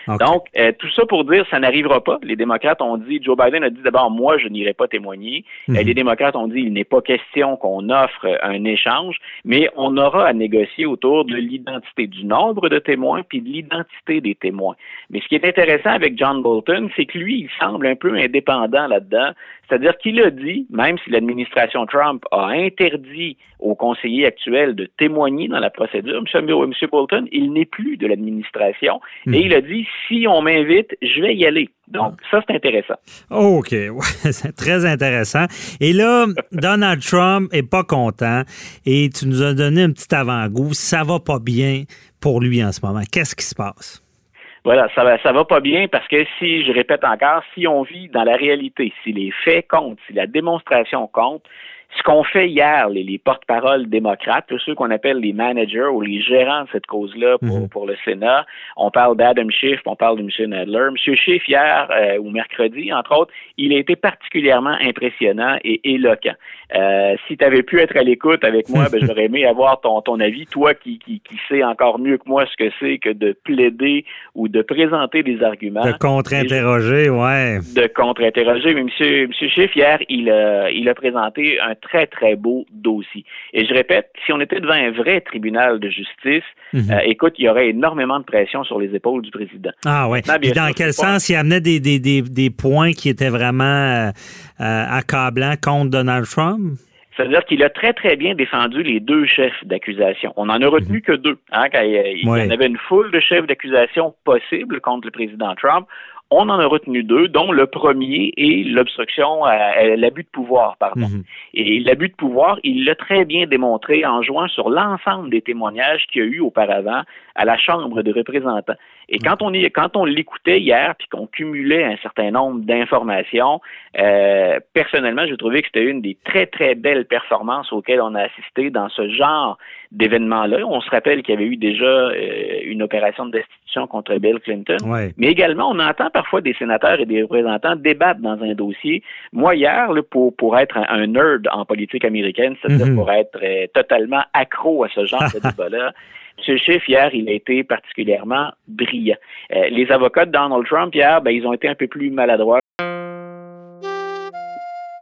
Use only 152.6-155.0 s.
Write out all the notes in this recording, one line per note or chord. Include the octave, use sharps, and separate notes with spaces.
F3
G4
F5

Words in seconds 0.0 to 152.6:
Donc, euh, tout ça pour dire, ça n'arrivera pas. Les démocrates ont dit, Joe Biden a dit d'abord, moi, je n'irai pas témoigner. Mhm. Euh, les démocrates ont dit, il n'est pas question qu'on offre un échange, mais on aura à négocier autour de l'identité du de témoins puis de l'identité des témoins. Mais ce qui est intéressant avec John Bolton, c'est que lui, il semble un peu indépendant là-dedans. C'est-à-dire qu'il a dit, même si l'administration Trump a interdit aux conseillers actuels de témoigner dans la procédure, M. Bolton, il n'est plus de l'administration. Et hmm. il a dit, si on m'invite, je vais y aller. Donc, ça, c'est intéressant. OK, c'est très intéressant. Et là, Donald Trump est pas content et tu nous as donné un petit avant-goût. Ça va pas bien pour lui en ce moment. Qu'est-ce qui se passe? Voilà, ça va, ça va pas bien parce que si, je répète encore, si on vit dans la réalité, si les faits comptent, si la démonstration compte, ce qu'on fait hier, les, les porte-paroles démocrates, tous ceux qu'on appelle les managers ou les gérants de cette cause-là pour, mhm. pour le Sénat, on parle d'Adam Schiff, on parle de M. Nadler. M. Schiff, hier euh, ou mercredi, entre autres, il a été particulièrement impressionnant et éloquent. Euh, si tu avais pu être à l'écoute avec moi, ben, j'aurais aimé avoir ton, ton avis, toi qui, qui, qui sais encore mieux que moi ce que c'est que de plaider ou de présenter des arguments. De contre-interroger, ouais. De contre-interroger. Mais M. Monsieur Schiff, hier, il a, il a présenté un très, très beau dossier. Et je répète, si on était devant un vrai tribunal de justice, mhm. euh, écoute, il y aurait énormément de pression sur les épaules du président. Ah oui. dans quel sens? Il amenait des, des, des, des, points qui étaient vraiment euh, euh, accablants contre Donald Trump? C'est-à-dire qu'il a très, très bien défendu les deux chefs d'accusation. On n'en a retenu mhm. que deux. Hein, il, y en avait une foule de chefs d'accusation possibles contre le président Trump. On en a retenu deux, dont le premier est l'obstruction à, l'abus de pouvoir, pardon. Mhm. Et l'abus de pouvoir, il l'a très bien démontré en jouant sur l'ensemble des témoignages qu'il y a eu auparavant à la Chambre des représentants. Et quand on est, quand on l'écoutait hier, puis qu'on cumulait un certain nombre d'informations, euh, personnellement, j'ai trouvé que c'était une des très très belles performances auxquelles on a assisté dans ce genre d'événements-là. On se rappelle qu'il y avait eu déjà euh, une opération de destitution contre Bill Clinton, mais également on entend parfois des sénateurs et des représentants débattre dans un dossier. Moi hier, pour pour être un, nerd en politique américaine, c'est-à-dire mhm. pour être euh, totalement accro à ce genre de débat-là. Ce chiffre, hier, il a été particulièrement brillant. Euh, les avocats de Donald Trump, hier, ben, ils ont été un peu plus maladroits.